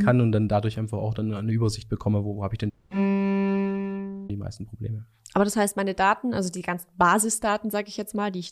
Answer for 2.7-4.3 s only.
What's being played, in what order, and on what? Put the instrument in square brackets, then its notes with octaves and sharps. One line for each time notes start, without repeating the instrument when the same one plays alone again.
[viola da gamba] G3